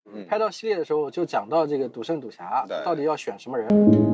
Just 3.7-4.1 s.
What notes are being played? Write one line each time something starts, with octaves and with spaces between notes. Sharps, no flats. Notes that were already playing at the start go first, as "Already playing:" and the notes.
Already playing: G#3
A2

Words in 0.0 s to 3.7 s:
嗯拍到系列的时候，就讲到这个赌圣、赌侠到底要选什么人。